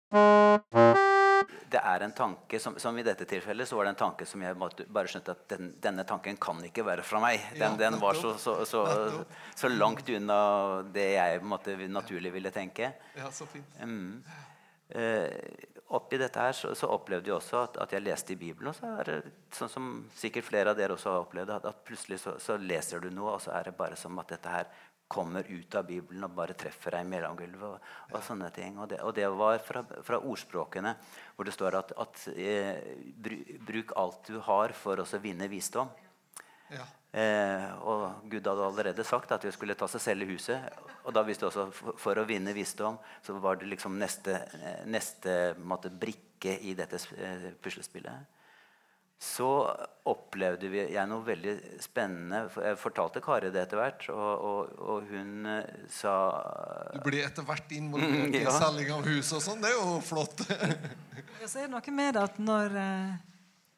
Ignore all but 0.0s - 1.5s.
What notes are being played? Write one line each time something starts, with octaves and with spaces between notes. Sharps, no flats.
G#3
A#2
G4